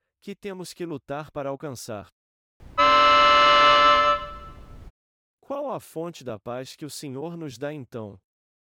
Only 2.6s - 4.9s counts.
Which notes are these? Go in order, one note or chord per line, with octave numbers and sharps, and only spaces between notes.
D5 C6 E6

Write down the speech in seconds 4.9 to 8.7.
Qual a fonte da paz que o Senhor nos dá então?